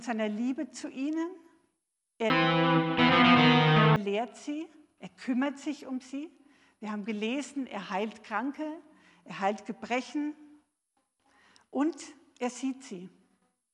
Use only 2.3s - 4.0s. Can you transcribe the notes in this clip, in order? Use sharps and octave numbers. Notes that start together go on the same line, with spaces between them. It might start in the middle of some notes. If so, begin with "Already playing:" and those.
Already playing: E3 C4
E3 B3
F3 C4
B3
F3
D#3
A3